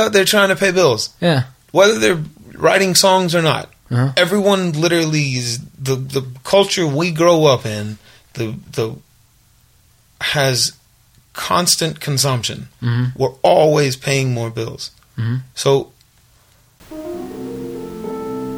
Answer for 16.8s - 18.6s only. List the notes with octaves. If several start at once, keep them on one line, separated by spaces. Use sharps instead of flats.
D#4
F4
C2 F#4
A4
C3
A#4
F3
A4
A3
C2 A4
C3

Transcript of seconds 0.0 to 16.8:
out there trying to pay bills. yeah, whether they're writing songs or not. Uh-huh. Everyone literally is the the culture we grow up in. The the has constant consumption. Mhm. We're always paying more bills. Mhm. So